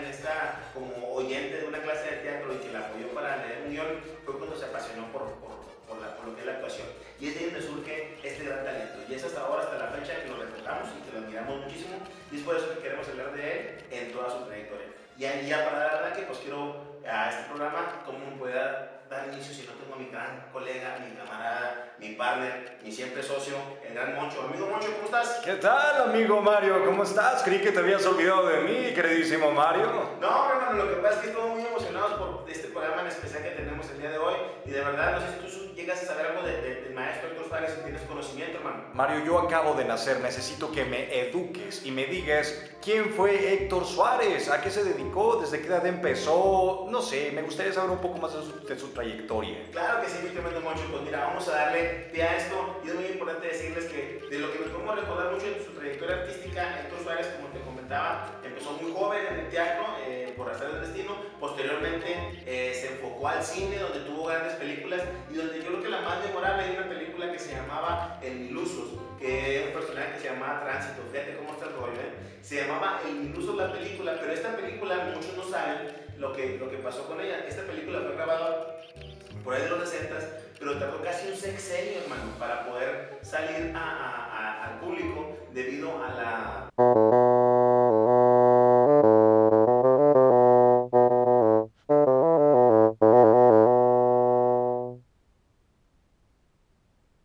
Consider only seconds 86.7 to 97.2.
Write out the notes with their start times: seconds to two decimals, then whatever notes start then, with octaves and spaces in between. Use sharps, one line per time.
86.78 B2
86.95 A2
87.11 B2
87.91 A2
88.07 B2
88.86 D3
89.03 A2
89.51 A2
89.67 B2
89.83 C3
89.98 D3
90.14 C3
90.31 B2
90.94 B2
91.10 B2
91.26 B2
91.42 A2
91.90 D3
92.07 C3
92.23 E3
92.38 D3
92.54 B2
92.70 A2
93.02 A2
93.13 B2
93.24 A2
93.33 B2
93.50 A2
93.66 B2